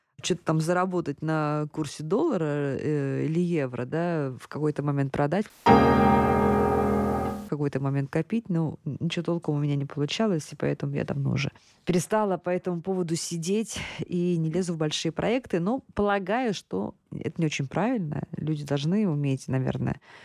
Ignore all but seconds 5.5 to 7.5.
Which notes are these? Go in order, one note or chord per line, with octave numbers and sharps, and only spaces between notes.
E1 C#2 G#3 A#3 G5 A#5